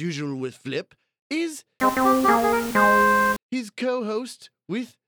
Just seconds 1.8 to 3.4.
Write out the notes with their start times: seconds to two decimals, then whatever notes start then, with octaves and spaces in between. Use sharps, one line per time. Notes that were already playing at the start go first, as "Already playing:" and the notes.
1.81 G#3 C4
1.97 C4
2.05 G4
2.24 G4
2.28 A#3 G#4
2.43 G#4
2.52 A#4
2.75 G#3 C5